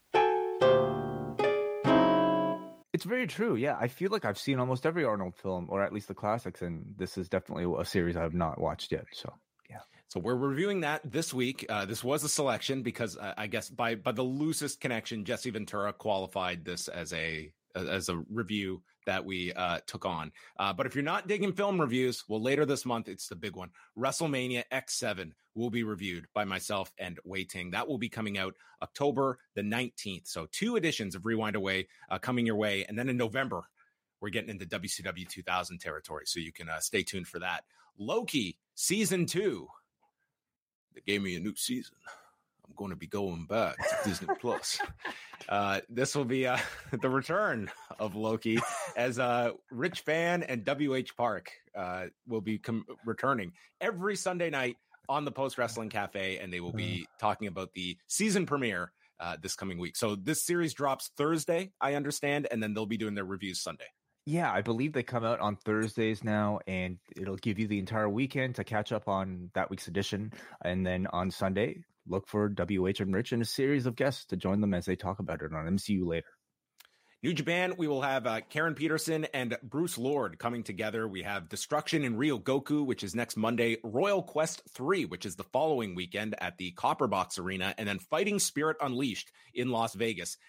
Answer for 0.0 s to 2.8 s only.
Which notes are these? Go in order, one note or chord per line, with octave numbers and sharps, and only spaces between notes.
F#4 A4 G5 G#5
D2 A#2 G4 C5
G#4 D5
C#3 F#3 C4 D#4 E4